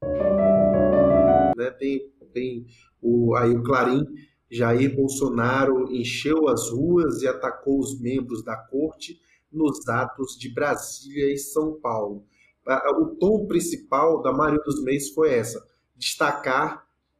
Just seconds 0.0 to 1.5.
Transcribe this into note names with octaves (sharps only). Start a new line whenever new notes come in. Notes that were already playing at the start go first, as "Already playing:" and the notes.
D2 C#5
G3 D5
G3 E5
D2 D5
D2 C#5
C#3 D5
D2 E5
C#3 F#5